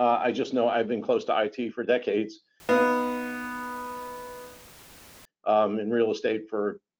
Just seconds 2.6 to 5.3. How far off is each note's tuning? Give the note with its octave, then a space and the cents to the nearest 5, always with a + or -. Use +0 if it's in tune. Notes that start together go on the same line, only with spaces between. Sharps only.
B3 +0 D#4 +0 F5 -20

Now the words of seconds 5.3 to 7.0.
um, in real estate for